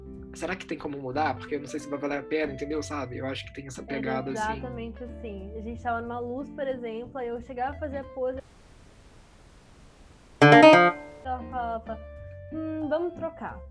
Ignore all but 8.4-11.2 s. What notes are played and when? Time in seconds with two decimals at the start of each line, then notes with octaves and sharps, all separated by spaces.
10.42 D3
10.52 A#3
10.62 D#4
10.73 F3